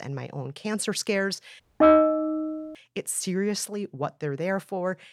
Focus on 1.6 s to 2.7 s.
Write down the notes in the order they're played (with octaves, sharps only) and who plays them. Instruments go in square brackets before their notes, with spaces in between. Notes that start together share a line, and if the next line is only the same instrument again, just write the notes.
[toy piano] D#4 D#5 D6 E6